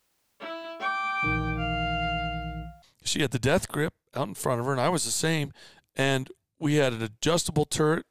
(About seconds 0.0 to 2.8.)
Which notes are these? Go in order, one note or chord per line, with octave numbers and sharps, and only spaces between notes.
E4
G5 D6
A#1 D#3 E3
F5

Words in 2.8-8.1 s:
She had the death grip out in front of her, and I was the same. And we had an adjustable turret